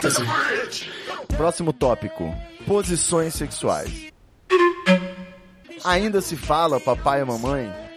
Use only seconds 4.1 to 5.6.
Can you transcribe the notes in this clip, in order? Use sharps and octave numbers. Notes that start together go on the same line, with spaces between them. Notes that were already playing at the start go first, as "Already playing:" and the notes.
F#4
F4
F#3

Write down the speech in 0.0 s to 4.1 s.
Próximo tópico: posições sexuais.